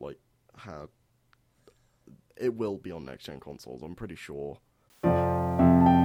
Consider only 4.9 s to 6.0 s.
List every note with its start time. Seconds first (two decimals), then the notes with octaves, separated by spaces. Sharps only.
5.03 F2 C3 F3 D5
5.59 F2 C3 F3 E5
5.80 A5
5.86 G5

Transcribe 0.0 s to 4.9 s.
Like, had it will be on next gen consoles. I'm pretty sure.